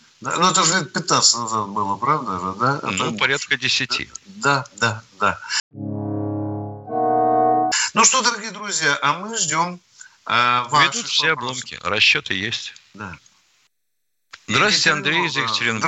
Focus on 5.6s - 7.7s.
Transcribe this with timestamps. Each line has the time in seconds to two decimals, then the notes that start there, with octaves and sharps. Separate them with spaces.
5.74 G#2 C#3
6.87 B2 D#3 A3 A#3 D#4 F#5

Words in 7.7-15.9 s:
Ну что, дорогие друзья, а мы ждем а, ваши Ведут все обломки, расчеты есть. Да. Здравствуйте, Андрей из Екатеринбурга.